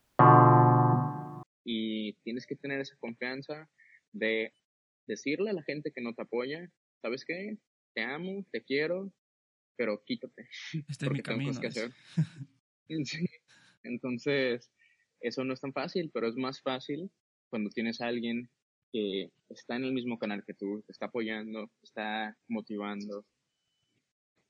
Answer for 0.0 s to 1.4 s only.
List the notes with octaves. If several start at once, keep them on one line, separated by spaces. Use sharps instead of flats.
B2 D3 F3